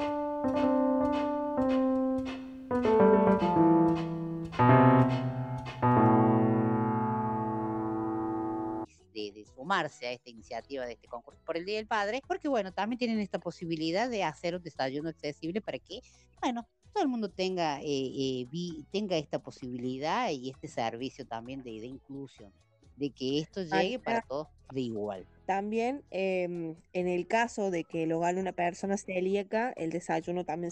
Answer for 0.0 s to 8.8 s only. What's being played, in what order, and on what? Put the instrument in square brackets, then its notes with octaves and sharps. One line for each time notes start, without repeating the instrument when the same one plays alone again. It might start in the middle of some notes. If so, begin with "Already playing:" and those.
Already playing: [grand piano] D4
C4
D4
C4
D4
C4
B3
A3
G3
A3
G3
F3
E3
B2
C3
B2
A2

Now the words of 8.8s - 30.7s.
de, de, sumarse a esta iniciativa de este concurso por el Día del Padre, porque bueno, también tienen esta posibilidad de hacer un desayuno accesible para que, bueno, todo el mundo tenga, eh, eh, tenga esta posibilidad y este servicio también de inclusión, de que esto llegue para todos de igual. También eh, en el caso de que lo gane una persona celíaca, el desayuno también